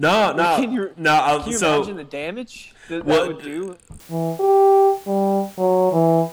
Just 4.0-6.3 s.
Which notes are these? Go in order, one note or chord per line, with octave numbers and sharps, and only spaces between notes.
E3
G4
G3
F#3
E3